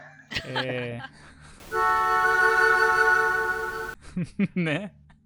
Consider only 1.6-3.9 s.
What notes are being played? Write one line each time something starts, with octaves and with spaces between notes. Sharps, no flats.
F#4 A4 E6 F#6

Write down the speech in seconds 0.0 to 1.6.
É.